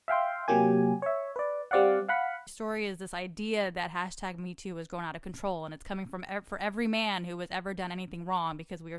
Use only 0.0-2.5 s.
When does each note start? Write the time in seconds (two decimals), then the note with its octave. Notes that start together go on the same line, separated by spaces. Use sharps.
0.08 E5 F5 G5 C6
0.48 C3 F#3 A#3 G4 G#5
1.02 C#5 E5
1.36 B4 D5
1.71 G3 C4 D5 F5 F#5
2.09 F5 F#5 B5